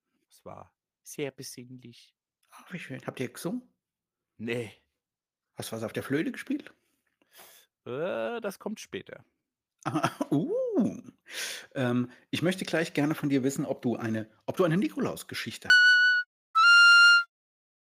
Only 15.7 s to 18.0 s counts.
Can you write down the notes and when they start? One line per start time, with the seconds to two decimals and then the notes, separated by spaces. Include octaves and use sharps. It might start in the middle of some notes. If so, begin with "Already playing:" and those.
Already playing: F#6
16.55 E6
16.63 F6